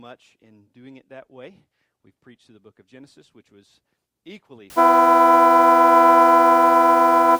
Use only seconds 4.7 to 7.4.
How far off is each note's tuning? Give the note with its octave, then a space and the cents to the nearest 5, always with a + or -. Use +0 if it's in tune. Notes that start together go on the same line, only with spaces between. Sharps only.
B3 +45 E4 +30 B4 -10